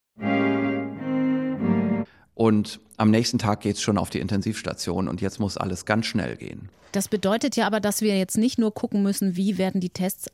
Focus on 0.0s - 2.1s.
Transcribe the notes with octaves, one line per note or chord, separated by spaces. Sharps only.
A2 G#3 A#3 C#4 G4 F5
D#3 C4
G#2 D3 F#3 G3 A3 A#3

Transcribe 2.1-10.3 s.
Und am nächsten Tag geht's schon auf die Intensivstation und jetzt muss alles ganz schnell gehen. Das bedeutet ja aber, dass wir jetzt nicht nur gucken müssen, wie werden die Tests